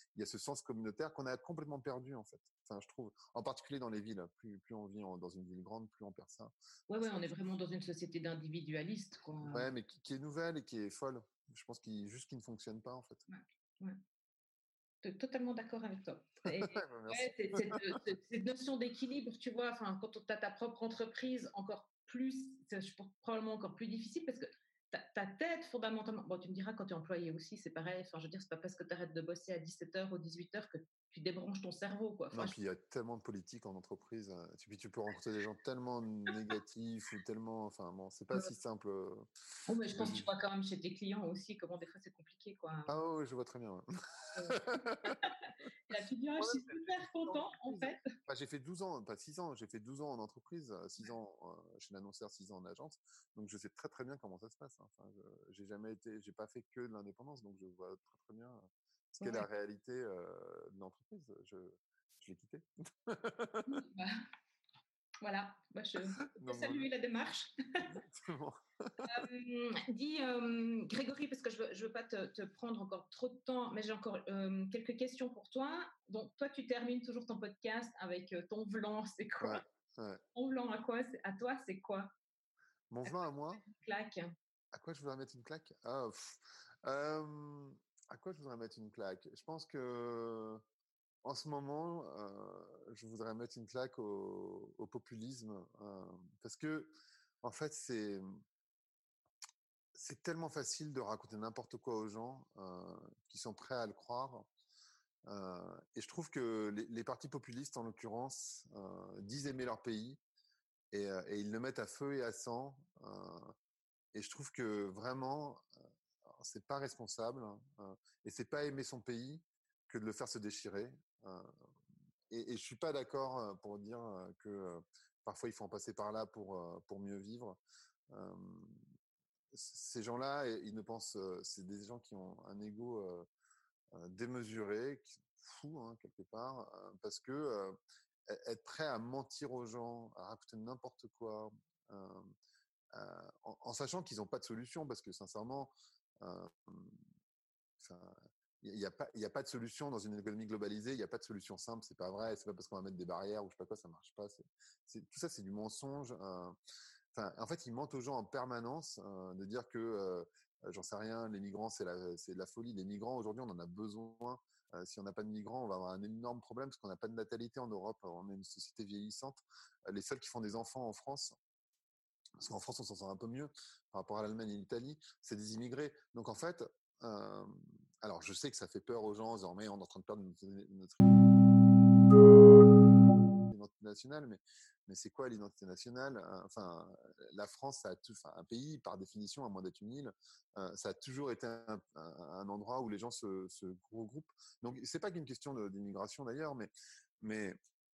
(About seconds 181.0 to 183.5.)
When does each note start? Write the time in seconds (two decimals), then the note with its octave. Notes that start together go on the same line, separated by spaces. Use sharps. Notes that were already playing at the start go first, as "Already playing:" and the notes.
Already playing: A#2 G3 C4
182.11 G#4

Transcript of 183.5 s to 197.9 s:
identité nationale, mais, mais c'est quoi l'identité nationale? Enfin, la France, ça un pays, par définition, à moins d'être une île, ça a toujours été un, un, endroit où les gens se, se regroupent. Donc c'est pas qu'une question d'immigration d'ailleurs, mais, mais